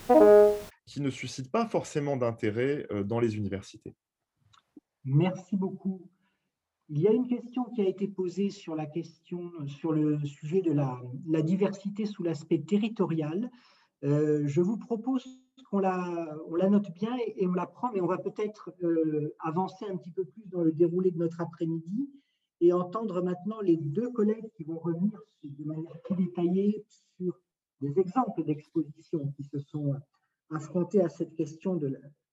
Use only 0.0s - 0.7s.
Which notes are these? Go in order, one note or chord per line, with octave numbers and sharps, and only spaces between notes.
B3
D#4
G#3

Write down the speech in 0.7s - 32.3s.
qui ne suscitent pas forcément d'intérêt euh, dans les universités. Merci beaucoup. Il y a une question qui a été posée sur la question, sur le sujet de la, diversité sous l'aspect territorial. Euh, je vous propose qu'on la, on la note bien et, on la prend, mais on va peut-être avancer un petit peu plus dans le déroulé de notre après-midi et entendre maintenant les deux collègues qui vont revenir de manière plus détaillée sur des exemples d'expositions qui se sont affrontés à cette question de